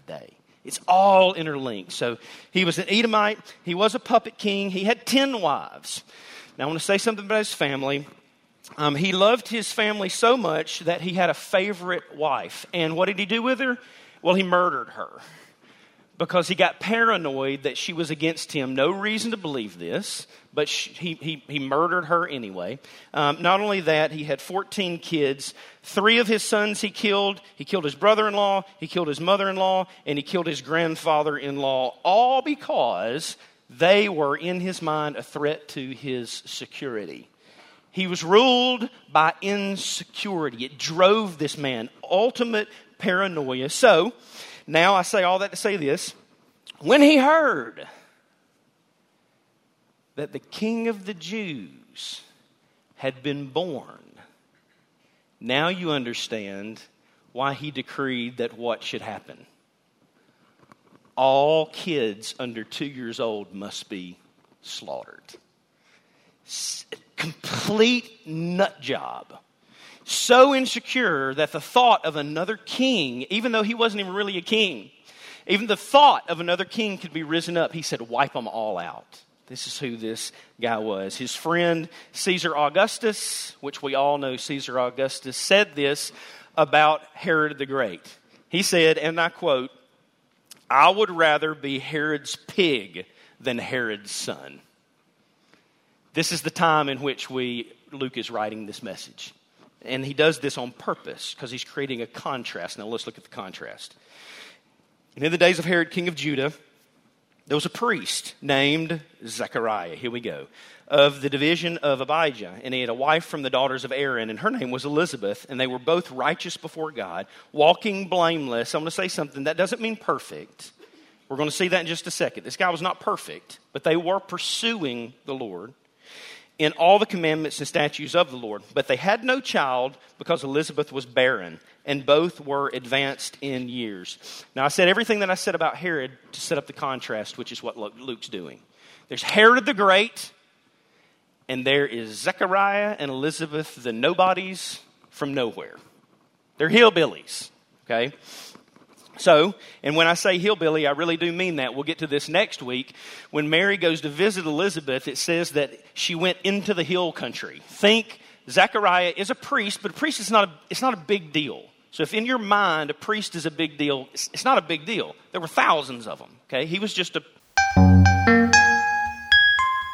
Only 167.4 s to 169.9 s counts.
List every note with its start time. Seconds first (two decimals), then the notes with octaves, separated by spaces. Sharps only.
167.57 G5
167.77 F#2
168.06 G5
168.27 A#3
168.53 G#5
169.32 G#6
169.59 C6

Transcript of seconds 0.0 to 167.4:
day. It's all interlinked. So he was an Edomite. He was a puppet king. He had 10 wives. Now, I want to say something about his family. Um, he loved his family so much that he had a favorite wife. And what did he do with her? Well, he murdered her because he got paranoid that she was against him. No reason to believe this, but she, he, he, he, murdered her anyway. Um, not only that, he had 14 kids. Three of his sons he killed. He killed his brother in law, he killed his mother in law, and he killed his grandfather in law, all because they were, in his mind, a threat to his security. He was ruled by insecurity. It drove this man, ultimate paranoia. So, now I say all that to say this. When he heard that the king of the Jews had been born, now you understand why he decreed that what should happen. All kids under two years old must be slaughtered complete nut job. So insecure that the thought of another king, even though he wasn't even really a king, even the thought of another king could be risen up, he said, wipe them all out. This is who this guy was. His friend Caesar Augustus, which we all know Caesar Augustus, said this about Herod the Great. He said, and I quote, I would rather be Herod's pig than Herod's son. This is the time in which we, Luke is writing this message. And he does this on purpose because he's creating a contrast. Now let's look at the contrast. And in the days of Herod, king of Judah, there was a priest named Zechariah. Here we go. Of the division of Abijah. And he had a wife from the daughters of Aaron, and her name was Elizabeth. And they were both righteous before God, walking blameless. I'm going to say something that doesn't mean perfect. We're going to see that in just a second. This guy was not perfect, but they were pursuing the Lord in all the commandments and statutes of the Lord. But they had no child because Elizabeth was barren, and both were advanced in years. Now, I said everything that I said about Herod to set up the contrast, which is what Luke's doing. There's Herod the Great, and there is Zechariah and Elizabeth, the nobodies from nowhere. They're hillbillies, okay? So, and when I say hillbilly, I really do mean that. We'll get to this next week. When Mary goes to visit Elizabeth, it says that she went into the hill country. Think Zechariah is a priest, but a priest is not a, it's not a big deal. So if in your mind a priest is a big deal, it's, it's not a big deal. There were thousands of them. Okay, he was just a